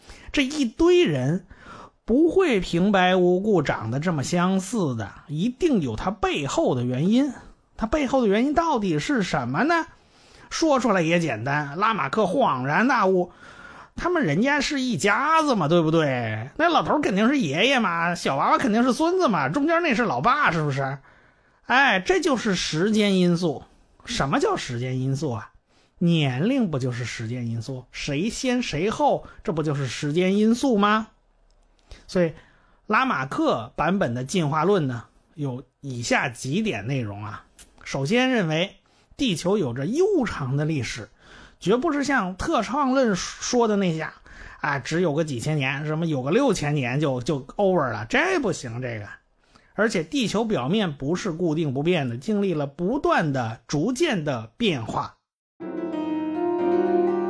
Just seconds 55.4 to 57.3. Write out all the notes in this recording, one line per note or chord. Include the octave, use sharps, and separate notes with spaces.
D#3 F#3 A3 C4 E4
E4
D#4
F4
D#3 G3 C4 D#4 F4
F#4
F4
G4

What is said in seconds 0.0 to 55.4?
这一堆人不会平白无故长得这么相似的，一定有他背后的原因。他背后的原因到底是什么呢？说出来也简单。拉马克恍然大悟，他们人家是一家子嘛，对不对？那老头肯定是爷爷嘛，小娃娃肯定是孙子嘛，中间那是老爸，是不是？哎，这就是时间因素。什么叫时间因素啊？年龄不就是时间因素？谁先谁后，这不就是时间因素吗？所以，拉马克版本的进化论呢，有以下几点内容啊。首先，认为地球有着悠长的历史，绝不是像特创论说的那样，啊，只有个几千年，什么有个六千年就就 over 了，这不行。这个，而且地球表面不是固定不变的，经历了不断的、逐渐的变化。